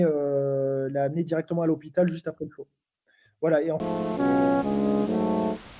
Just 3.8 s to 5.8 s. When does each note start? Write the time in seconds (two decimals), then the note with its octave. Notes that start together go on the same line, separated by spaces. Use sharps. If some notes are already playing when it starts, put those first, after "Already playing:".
Already playing: G#2 F3 A3
4.14 C#2 B2 F#3 C#4 F4
4.60 C#2 C#3 G#3 D4
5.06 G#2 F#3 A3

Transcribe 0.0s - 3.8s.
euh, amené directement à l'hôpital juste après le show. Voilà. Et en